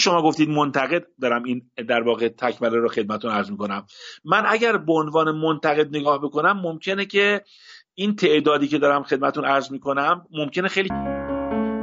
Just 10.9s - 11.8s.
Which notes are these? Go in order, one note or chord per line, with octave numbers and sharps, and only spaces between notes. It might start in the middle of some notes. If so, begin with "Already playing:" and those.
Already playing: C#2
C#4
C#4
A3